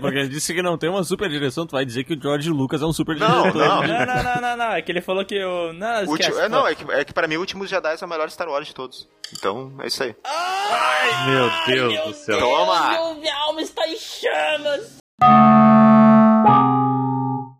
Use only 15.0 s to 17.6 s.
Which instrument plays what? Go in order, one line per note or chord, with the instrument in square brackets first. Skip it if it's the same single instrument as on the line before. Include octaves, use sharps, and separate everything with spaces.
[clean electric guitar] C#2 [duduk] A3 [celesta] F#5 D#6
[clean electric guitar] C3 G#4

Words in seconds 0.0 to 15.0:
Porque ele disse que não tem uma super direção, tu vai dizer que o George Lucas é um super Não, diretor. não. Não, não, não, não, não. É que ele falou que o. Não, Último- esquece. é, não, é que, é que pra mim o Últimos Jedi é o melhor Star Wars de todos. Então, é isso aí. Meu Deus do céu. Toma! Minha alma está em chamas!